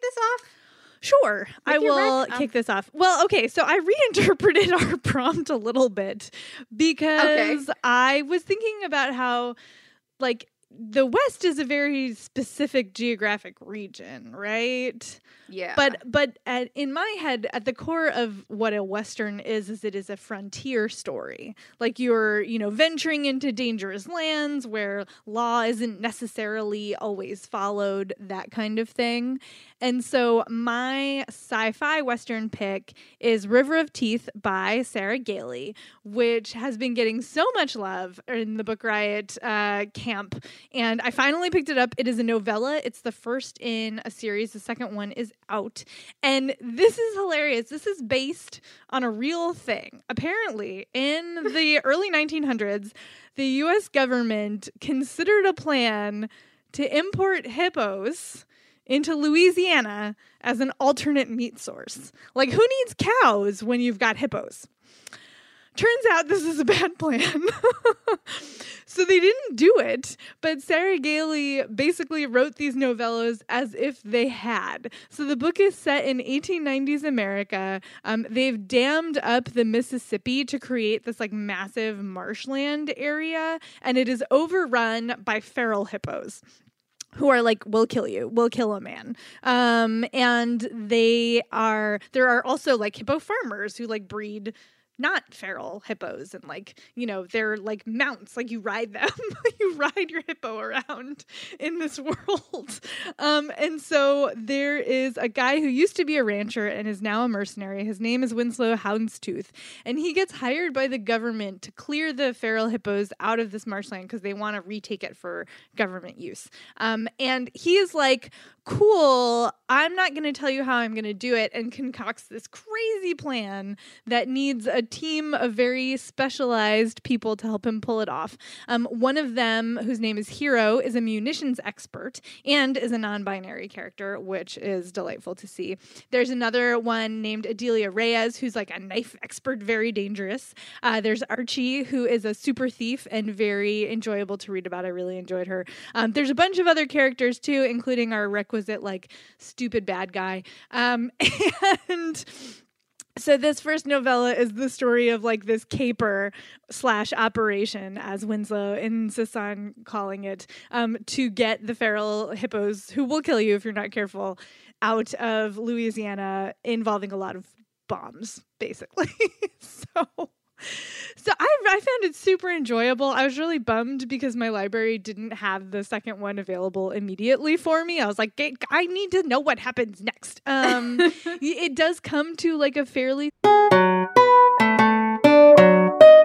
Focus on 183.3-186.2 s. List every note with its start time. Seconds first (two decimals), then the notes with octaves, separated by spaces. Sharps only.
183.44 G#4
183.71 F#3
184.16 B4
184.60 A3
184.79 A3
185.24 D4
185.57 F#3
186.01 D#5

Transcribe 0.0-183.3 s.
this off? Sure, I will oh. kick this off. Well, okay, so I reinterpreted our prompt a little bit because okay. I was thinking about how, like, the West is a very specific geographic region, right? Yeah. But but at, in my head, at the core of what a Western is, is it is a frontier story. Like you're, you know, venturing into dangerous lands where law isn't necessarily always followed, that kind of thing. And so my sci-fi Western pick is River of Teeth by Sarah Gailey, which has been getting so much love in the Book Riot uh, camp and I finally picked it up. It is a novella. It's the first in a series. The second one is out. And this is hilarious. This is based on a real thing. Apparently, in the early 1900s, the US government considered a plan to import hippos into Louisiana as an alternate meat source. Like, who needs cows when you've got hippos? Turns out this is a bad plan. so they didn't do it, but Sarah Gailey basically wrote these novellas as if they had. So the book is set in 1890s America. Um, they've dammed up the Mississippi to create this like massive marshland area, and it is overrun by feral hippos who are like will kill you will kill a man um and they are there are also like hippo farmers who like breed not feral hippos and like you know they're like mounts like you ride them you ride your hippo around in this world. Um and so there is a guy who used to be a rancher and is now a mercenary. His name is winslow houndstooth and he gets hired by the government to clear the feral hippos out of this marshland because they want to retake it for government use. Um and he is like cool i'm not going to tell you how i'm going to do it and concocts this crazy plan that needs a team of very specialized people to help him pull it off. Um, one of them, whose name is Hero, is a munitions expert and is a non binary character, which is delightful to see. There's another one named Adelia Reyes, who's like a knife expert, very dangerous. Uh, there's Archie, who is a super thief and very enjoyable to read about. I really enjoyed her. Um, there's a bunch of other characters too, including our requisite, like, stupid bad guy. Um, and so this first novella is the story of like this caper slash operation, as Winslow insists on calling it, um, to get the feral hippos who will kill you if you're not careful out of Louisiana, involving a lot of bombs, basically. so so I, I found it super enjoyable. I was really bummed because my library didn't have the second one available immediately for me. I was like, I need to know what happens next. Um, it does come to like a fairly